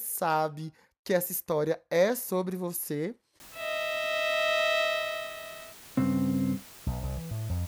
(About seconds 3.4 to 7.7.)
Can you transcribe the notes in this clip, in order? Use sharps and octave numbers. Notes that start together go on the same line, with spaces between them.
D#5 E5
G2 C#3 C4
B1
C2
E3
A2
F2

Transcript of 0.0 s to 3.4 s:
sabe que essa história é sobre você.